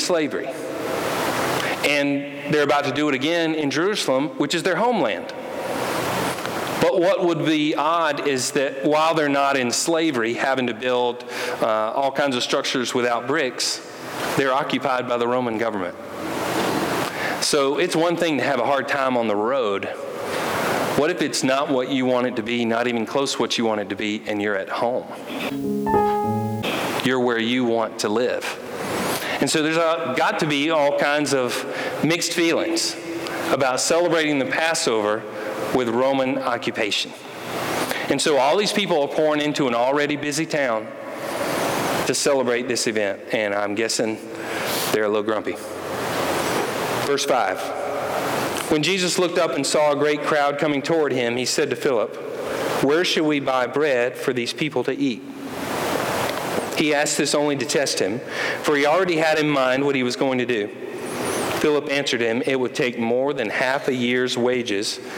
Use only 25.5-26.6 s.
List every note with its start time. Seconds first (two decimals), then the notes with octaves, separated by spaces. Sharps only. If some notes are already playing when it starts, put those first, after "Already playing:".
Already playing: C#3 A3
25.64 G#3
25.86 A5
25.94 G#3 G#4 G#5
26.24 A2